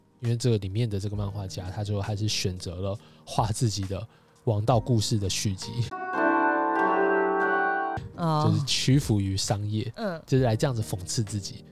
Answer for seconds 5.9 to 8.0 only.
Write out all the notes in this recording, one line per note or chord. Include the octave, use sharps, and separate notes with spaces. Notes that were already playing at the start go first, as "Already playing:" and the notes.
F#4
D4 E4 A4 C5
F#3 G4
C#5 F#5 G5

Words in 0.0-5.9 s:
因为这个里面的这个漫画家，他最后还是选择了画自己的王道故事的续集，